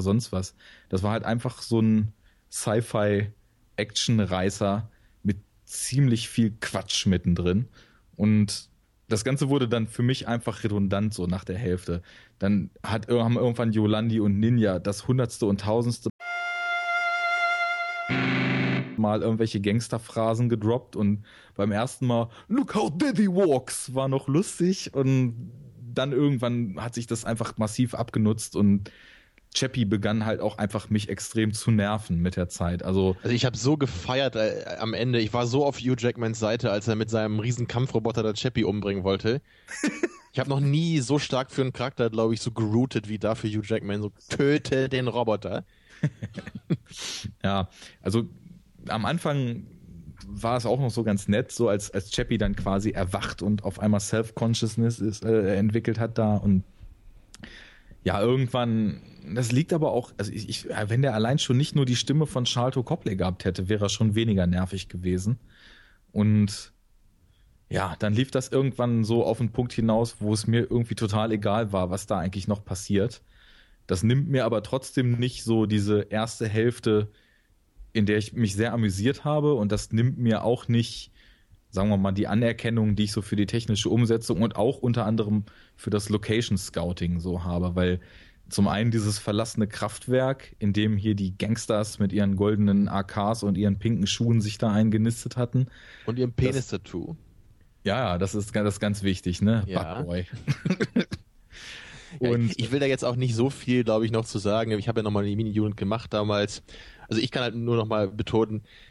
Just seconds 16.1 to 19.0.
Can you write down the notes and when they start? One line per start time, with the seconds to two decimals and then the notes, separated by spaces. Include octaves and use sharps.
16.24 F5
18.10 C3 F#3